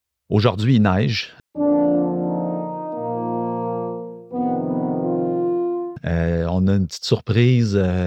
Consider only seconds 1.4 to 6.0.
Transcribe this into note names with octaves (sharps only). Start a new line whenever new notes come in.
F2 D3 F3 A#3 D4
D#4
A#2 F3 A#3
F2 C3 D#3 B3
B3
F4